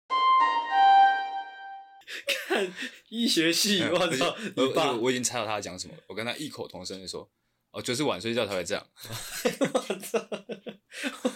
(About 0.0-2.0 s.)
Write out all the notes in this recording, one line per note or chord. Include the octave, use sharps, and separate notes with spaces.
C6
A#5
G5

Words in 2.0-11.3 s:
看医学系， 我操！我爸我，已经猜到他讲什么，我跟他异口同声的说，哦，就是晚睡觉才会这样。我操！